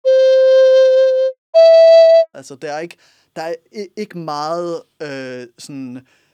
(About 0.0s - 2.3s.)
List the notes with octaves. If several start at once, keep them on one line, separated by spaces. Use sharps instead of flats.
C5
E5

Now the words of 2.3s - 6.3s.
Altså, der er ikke, der er ikke meget øh, sådan